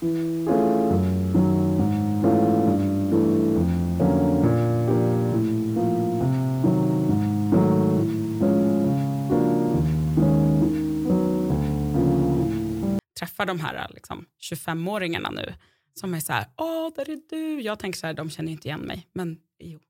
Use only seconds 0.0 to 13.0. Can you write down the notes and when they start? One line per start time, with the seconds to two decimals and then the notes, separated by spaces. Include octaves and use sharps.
0.02 E3
0.47 A3 C#4 F4 G#4
0.90 F#2
1.34 D#3 F#3
1.79 G#2
2.23 E3 A3 C#4 F4
2.67 G2
3.12 E3 A3
3.55 F2
4.00 D3 F#3 A#3 C#4
4.43 A#2
4.87 F3 A#3 D4 G4
5.32 A2
5.76 F3 A#3
6.21 C3
6.64 D#3 F#3
7.09 G#2
7.52 D#3 F#3 A3
7.97 A2
8.40 F3 G#3 C#4
8.84 C#3
9.29 F3 A#3 D4 F#4
9.74 D#2
10.17 D#3 G#3 C#4
10.62 D#3
11.05 F#3 B3
11.50 D2
11.94 C#3 F3 A#3
12.38 A2
12.83 G3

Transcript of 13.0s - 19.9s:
träffar de här liksom, 25-åringarna nu som är så här, åh, där är du. Jag tänker så här, de känner inte igen mig, men jo.